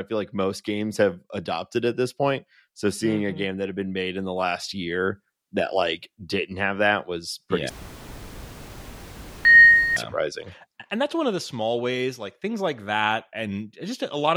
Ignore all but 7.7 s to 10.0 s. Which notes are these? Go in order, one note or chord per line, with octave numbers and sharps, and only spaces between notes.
A#6